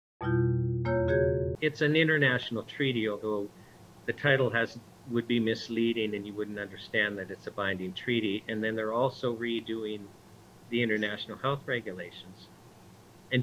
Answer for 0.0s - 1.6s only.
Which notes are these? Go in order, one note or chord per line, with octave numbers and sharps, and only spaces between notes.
F2 B2 G3 E4 F4 G6
E2 A#3 F4 C#5 E6 G6
C#3 F#4 G#4 C#5 G6 G#6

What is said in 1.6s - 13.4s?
it's an international treaty, although the title has would be misleading, and you wouldn't understand that it's a binding treaty. And then they're also redoing the international health regulations and